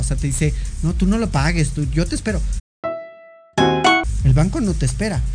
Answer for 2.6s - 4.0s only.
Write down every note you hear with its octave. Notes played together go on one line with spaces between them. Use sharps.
E5
D#2 C4 F#4 G#5
E4 F#5 C#6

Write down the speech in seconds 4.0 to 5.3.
El banco no te espera.